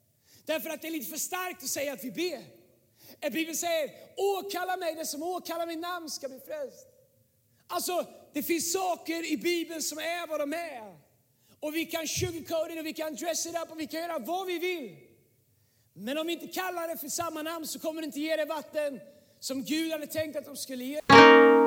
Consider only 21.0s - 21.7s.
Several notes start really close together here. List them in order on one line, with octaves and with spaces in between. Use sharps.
C#4 A#3 A#4 D#4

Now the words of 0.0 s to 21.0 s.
Därför att det är lite för starkt att säga att vi ber. Eh, Bibeln säger, åkalla mig, det som åkallar mitt namn ska bli frälst. Alltså, det finns saker i Bibeln som är vad de är. Och vi kan sugarcoat it, och vi kan dress it up och vi kan göra vad vi vill. Men om vi inte kallar det för samma namn så kommer det inte ge det vatten som Gud hade tänkt att de skulle ge.